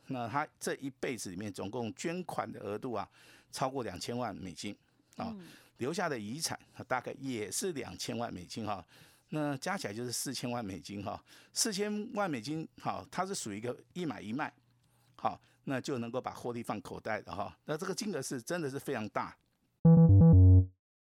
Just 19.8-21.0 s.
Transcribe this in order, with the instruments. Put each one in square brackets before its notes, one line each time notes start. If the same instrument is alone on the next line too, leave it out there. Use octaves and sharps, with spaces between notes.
[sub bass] E3
E3
G2
E3
F#2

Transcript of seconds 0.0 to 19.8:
那他这一辈子里面总共捐款的额度啊，超过两千万美金啊。留下的遗产大概也是两千万美金哈，那加起来就是四千万美金哈，四千万美金好，它是属于一个一买一卖，好，那就能够把获利放口袋的哈，那这个金额是真的是非常大，